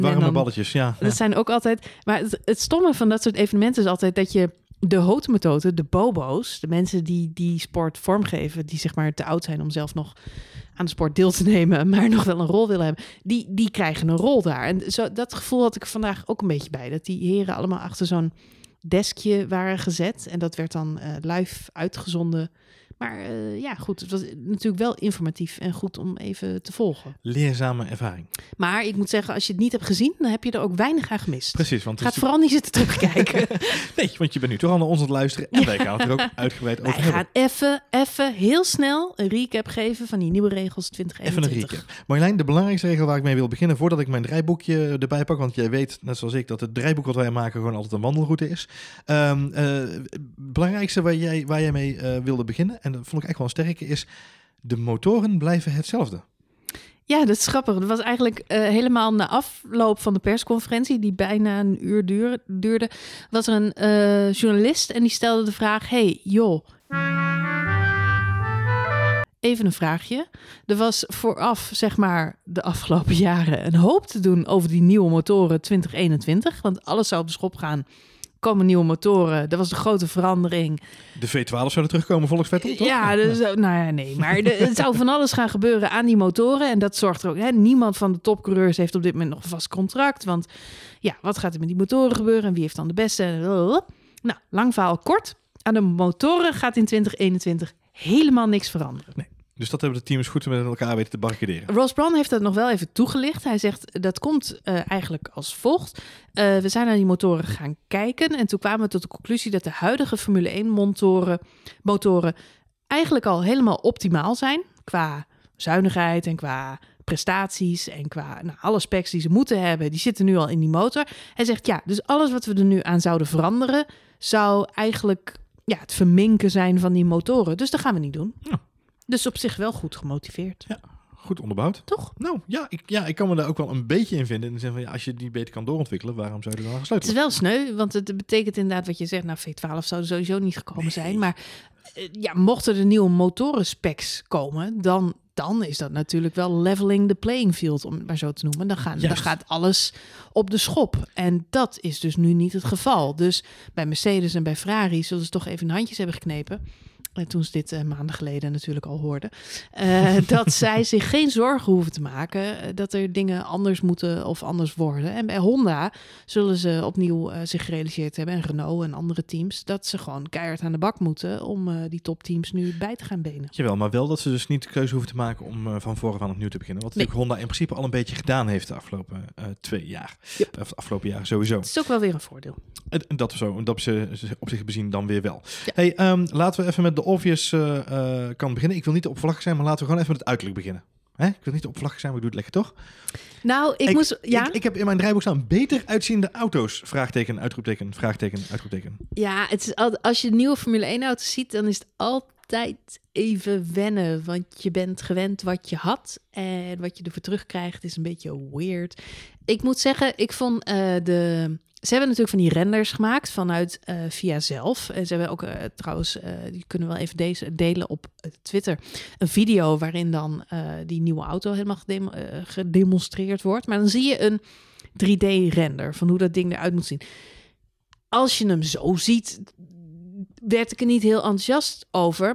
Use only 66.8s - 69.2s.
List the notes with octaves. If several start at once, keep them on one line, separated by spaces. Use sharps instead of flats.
E3 C#4
C#4
D4
G2 G4
G2
F#2
G2
A2 A4
B4
A2
E5
D5